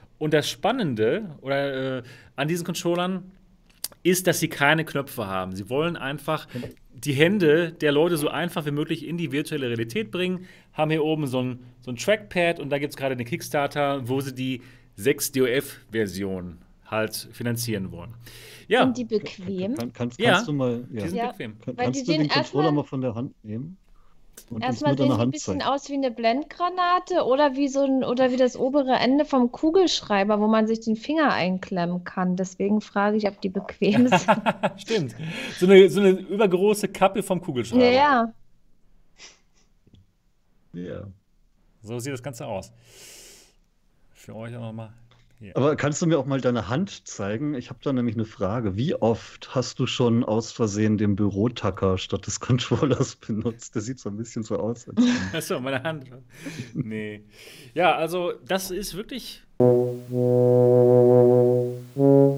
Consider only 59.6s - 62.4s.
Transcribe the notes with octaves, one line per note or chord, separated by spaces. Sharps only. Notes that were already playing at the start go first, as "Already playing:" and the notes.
Already playing: B2
B2
C#3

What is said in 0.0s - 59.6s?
Und das Spannende oder, äh, an diesen Controllern ist, dass sie keine Knöpfe haben. Sie wollen einfach die Hände der Leute so einfach wie möglich in die virtuelle Realität bringen. Haben hier oben so ein, so ein Trackpad und da gibt es gerade den Kickstarter, wo sie die 6 DOF-Version halt finanzieren wollen. Ja. Sind die bequem? Kann, kannst, ja, du mal, ja. die sind ja, bequem. Kann, kannst du den Controller mal von der Hand nehmen? Erstmal sehen sie ein bisschen zeigen. aus wie eine Blendgranate oder wie so ein oder wie das obere Ende vom Kugelschreiber, wo man sich den Finger einklemmen kann. Deswegen frage ich, ob die bequem sind. Stimmt. So eine, so eine übergroße Kappe vom Kugelschreiber. Ja. Ja. So sieht das Ganze aus. Für euch auch nochmal. Ja. Aber kannst du mir auch mal deine Hand zeigen? Ich habe da nämlich eine Frage. Wie oft hast du schon aus Versehen den Bürotacker statt des Controllers benutzt? Der sieht so ein bisschen so aus. Achso, meine Hand. Nee. Ja, also das ist wirklich